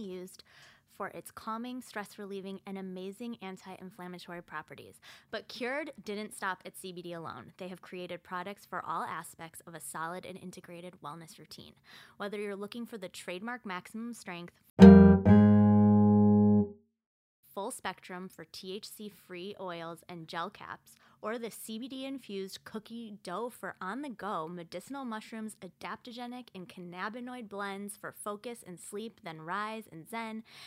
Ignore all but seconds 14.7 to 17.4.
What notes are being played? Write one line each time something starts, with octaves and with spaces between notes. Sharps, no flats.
F2 G3 A3 A4 A#4 F5
G#2 G#3